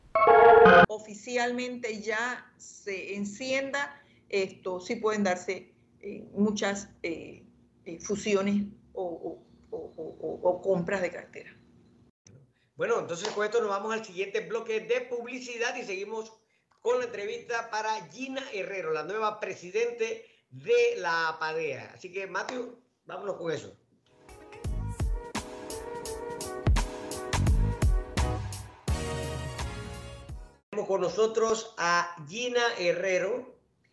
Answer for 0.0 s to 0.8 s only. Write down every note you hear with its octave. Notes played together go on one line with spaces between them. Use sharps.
E5 C#6
A4 A#4 F5 G#5
F#3 C5 F5 D#6 F#6 G6